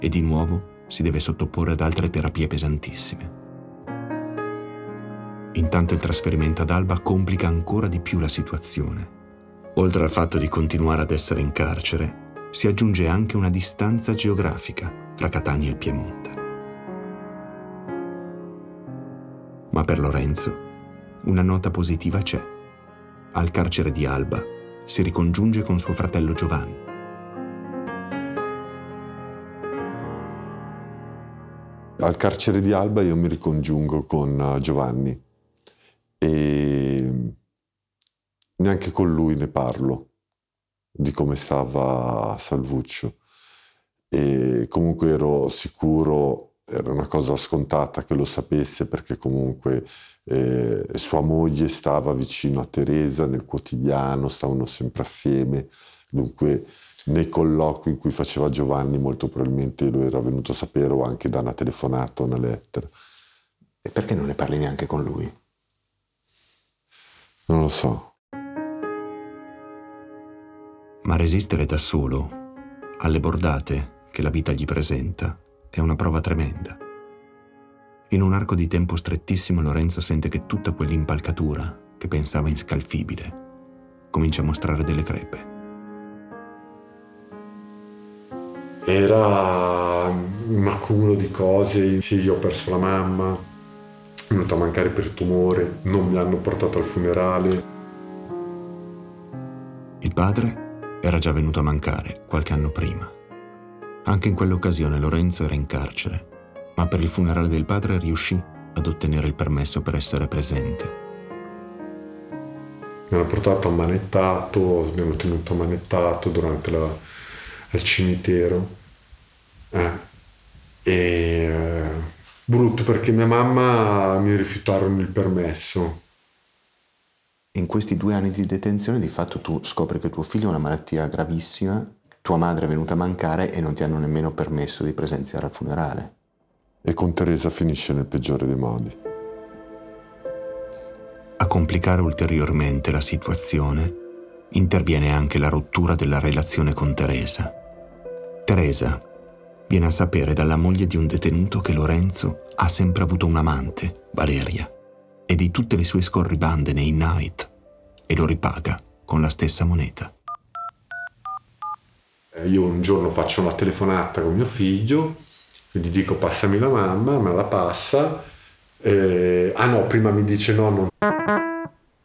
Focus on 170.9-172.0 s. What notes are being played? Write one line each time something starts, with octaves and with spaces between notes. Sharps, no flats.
G#3
D#4
E4
G#3
E4